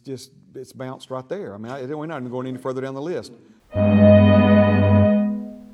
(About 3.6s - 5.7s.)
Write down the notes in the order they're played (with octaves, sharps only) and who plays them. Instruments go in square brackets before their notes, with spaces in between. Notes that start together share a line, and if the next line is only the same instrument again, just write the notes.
[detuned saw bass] G2 [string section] G#3 B3 D#5